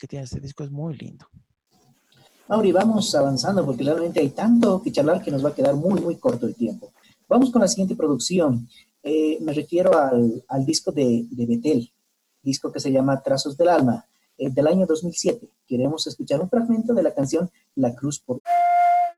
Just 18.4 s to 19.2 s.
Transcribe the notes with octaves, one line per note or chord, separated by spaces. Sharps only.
F5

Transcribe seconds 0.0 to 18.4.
que tiene este disco es muy lindo. Mauri, vamos avanzando porque realmente hay tanto que charlar que nos va a quedar muy, muy corto el tiempo. Vamos con la siguiente producción. Eh, me refiero al, disco de, Betel, disco que se llama Trazos del Alma, eh, del año 2007. Queremos escuchar un fragmento de la canción La Cruz por